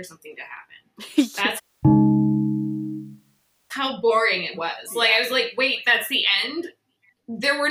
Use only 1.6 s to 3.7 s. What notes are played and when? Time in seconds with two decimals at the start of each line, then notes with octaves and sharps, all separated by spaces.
1.85 C#3 G#3 D#4